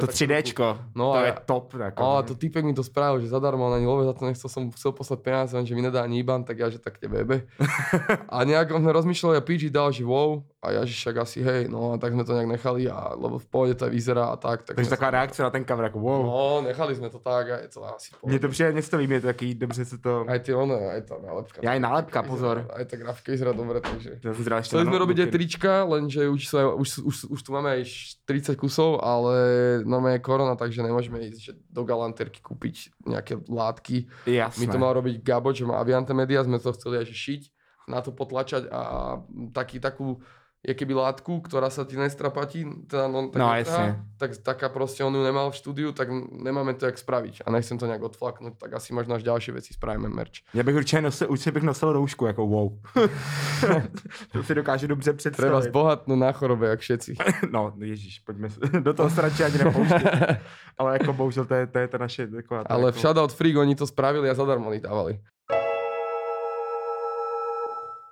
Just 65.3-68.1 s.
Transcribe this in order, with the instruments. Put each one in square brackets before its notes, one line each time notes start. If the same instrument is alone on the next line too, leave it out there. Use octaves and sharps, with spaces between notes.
[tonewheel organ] A#4 G#5 [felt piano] C#5 E5 [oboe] E6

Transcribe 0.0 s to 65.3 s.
To takú 3Dčko, No to a je ja- top. Jako, a to typek mi to spravil, že zadarmo, on ani vôbec za to nechcel, som chcel poslať peniaze, lenže mi nedá ani IBAN, tak ja, že tak tebe jebe. a nejak on sme rozmýšľali a PG dal, že wow, a ja, že však asi hej, no a tak sme to nejak nechali, a, lebo v pohode to vyzerá a tak. tak Takže taková sa- reakce na ten cover, jako wow. No, nechali sme to tak a je to asi v. Mně to přijde, se to líbí, je to taký, dobře se to... Aj tie ono, aj tá nálepka. Ja aj nálepka, pozor. Aj tá grafika vyzerá dobre, takže... Ja som zrel ešte Chceli na sme robiť aj notebooky. trička, lenže už, aj- už, už, už tu máme aj 30 kusov, ale normálne je korona, takže nemôžeme ísť že do galantérky kúpiť nejaké látky. Jasné. My to mal robiť Gabo, čo má Aviante Media, sme to chceli aj že šiť, na to potlačať a taký, takú, je keby látku, ktorá sa ti nestrapatí, teda no, tak No, netrhá, jasne. tak taká proste on ju nemal v štúdiu, tak nemáme to jak spraviť a nechcem to nejak odflaknúť, tak asi možno až ďalšie veci spravíme merch. Já bych určitě nosil, určitě bych nosil roušku, jako wow. to si dokážu dobře Treba představit. zbohatnúť na chorobe, jak všetci. No, ježíš, pojďme se- do toho radši ani nepouštět. Ale jako bohužel to je, to je ta naše to Ale jako, Shoutout Freak oni to spravili a zadarmo ich dávali.